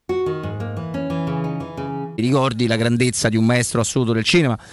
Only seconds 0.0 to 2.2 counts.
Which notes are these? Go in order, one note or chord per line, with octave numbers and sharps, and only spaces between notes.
F#4
D#3
G#2
A#3
E3
C#4
E3
C#3
D#4
E3
C#3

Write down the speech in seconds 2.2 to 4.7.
ricordi la grandezza di un maestro assoluto del cinema.